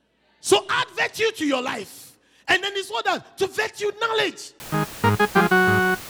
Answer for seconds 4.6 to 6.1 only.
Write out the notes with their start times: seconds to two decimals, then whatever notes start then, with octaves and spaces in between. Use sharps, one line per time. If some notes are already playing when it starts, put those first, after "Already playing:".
4.72 D#3 G#3
5.03 G#2 A#3 A#4
5.19 G#3 G#4
5.35 F3 G3 G#3 G4
5.51 F#3 F#4
5.67 G#2